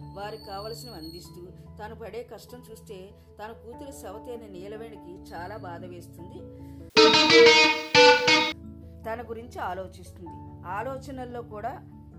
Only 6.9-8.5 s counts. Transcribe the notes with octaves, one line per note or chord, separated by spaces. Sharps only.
D#4 A4
D#4
E4 A#4
D#4
D4 B4
D#4